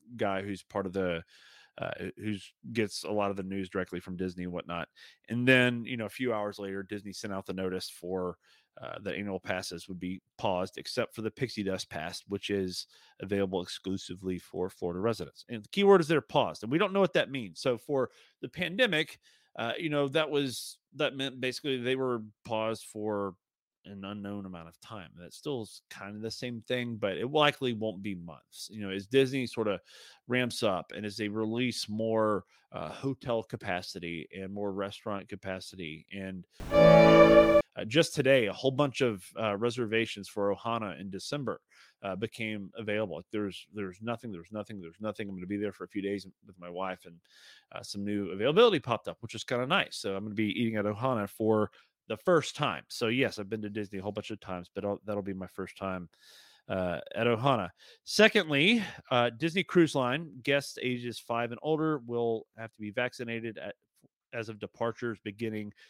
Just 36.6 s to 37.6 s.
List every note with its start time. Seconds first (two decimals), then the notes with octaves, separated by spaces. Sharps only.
36.71 E3 A3 C#4 D5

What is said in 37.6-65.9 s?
uh, just today, a whole bunch of uh, reservations for Ohana in December uh, became available. There's there's nothing, there's nothing, there's nothing. I'm going to be there for a few days with my wife, and uh, some new availability popped up, which is kind of nice. So I'm going to be eating at Ohana for the first time. So yes, I've been to Disney a whole bunch of times, but I'll, that'll be my first time uh, at Ohana. Secondly, uh, Disney Cruise Line guests ages five and older will have to be vaccinated at as of departures beginning